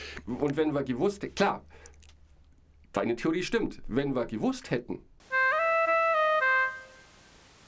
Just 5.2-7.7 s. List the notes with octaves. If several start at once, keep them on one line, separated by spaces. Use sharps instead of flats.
C5
D#5
E5
E5
D#5
C5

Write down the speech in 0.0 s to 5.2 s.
Und wenn wir gewusst, klar, deine Theorie stimmt, wenn wir gewusst hätten,